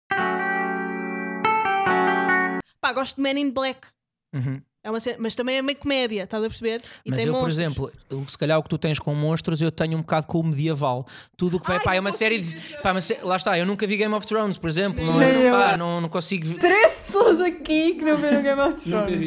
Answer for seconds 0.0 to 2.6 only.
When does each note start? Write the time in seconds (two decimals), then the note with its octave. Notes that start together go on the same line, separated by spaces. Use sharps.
0.11 G4
0.17 F#3 A3 C#4 F#4
0.39 G4
1.45 A4
1.65 G4
1.86 F#3 A3 C#4 F#4
2.07 G4
2.29 F#4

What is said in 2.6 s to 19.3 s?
Pá, gosto de Men in Black. Uhum. É uma cena, mas também é meio comédia, estás a perceber? E Mas tem eu, por monstros. exemplo, o que se calhar o que tu tens com monstros, eu tenho um bocado com o medieval. Tudo o que vai, Ai, pá, é não uma série de. Pá, mas, lá está, eu nunca vi Game of Thrones, por exemplo. Não, Nem eu. pá, não, não consigo ver. Três pessoas aqui que não viram Game of Thrones.